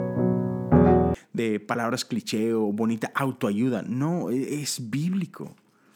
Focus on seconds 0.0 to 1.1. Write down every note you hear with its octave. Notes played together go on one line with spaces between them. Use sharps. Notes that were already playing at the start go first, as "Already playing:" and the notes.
Already playing: B2 F#3 B4 C#5
B2 F#3
E2 B2 F#3 G#4
F#4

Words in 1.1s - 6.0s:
de, palabras cliché o bonita autoayuda, no, e, es bíblico.